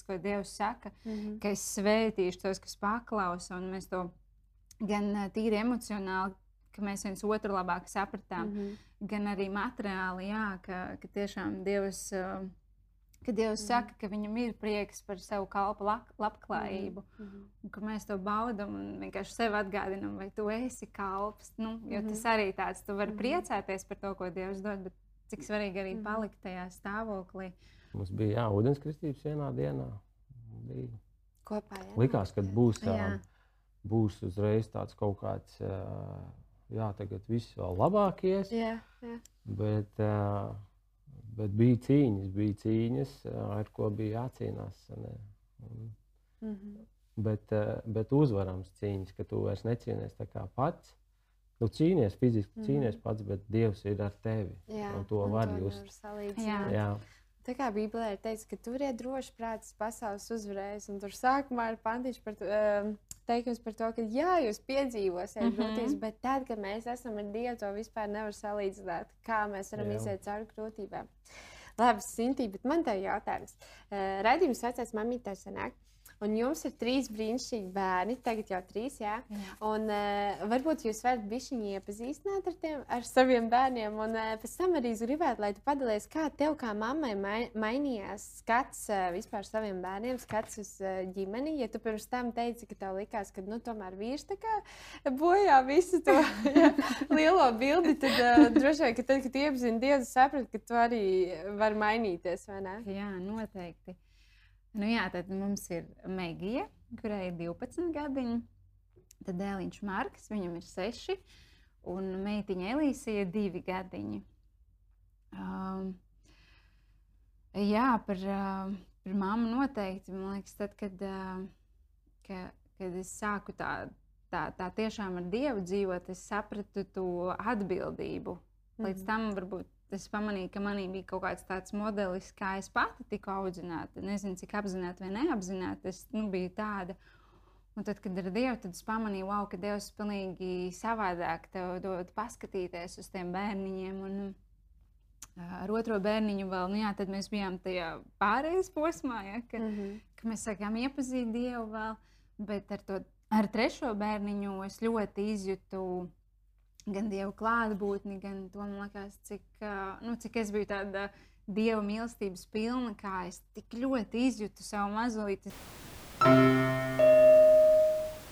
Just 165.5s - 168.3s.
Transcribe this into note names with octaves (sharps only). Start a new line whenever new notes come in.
C3 E6
D#5